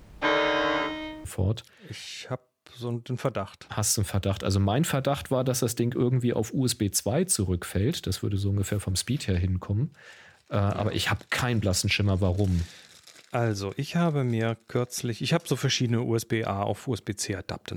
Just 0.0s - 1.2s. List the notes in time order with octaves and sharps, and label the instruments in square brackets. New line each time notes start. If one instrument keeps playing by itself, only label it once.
[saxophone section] D#2 D3 [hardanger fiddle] D#4